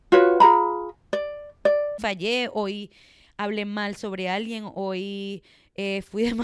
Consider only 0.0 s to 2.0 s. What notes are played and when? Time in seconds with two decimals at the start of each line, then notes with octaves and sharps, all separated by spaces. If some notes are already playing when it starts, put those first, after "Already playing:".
0.12 F4 F#4 B4 C#5
0.40 F4 G#4 A#5 B5
1.13 D5
1.65 D5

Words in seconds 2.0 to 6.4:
fallé, hoy hablé mal sobre alguien, hoy eh, fui